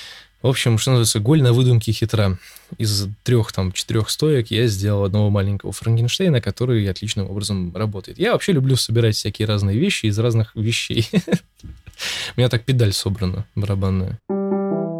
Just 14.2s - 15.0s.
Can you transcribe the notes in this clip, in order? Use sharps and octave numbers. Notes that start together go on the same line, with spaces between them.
G3
G3
E3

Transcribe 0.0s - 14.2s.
В общем, что называется, голь на выдумке хитра. Из трех, там, четырех стоек я сделал одного маленького Франкенштейна, который отличным образом работает. Я вообще люблю собирать всякие разные вещи из разных вещей. У меня так педаль собрана барабанная.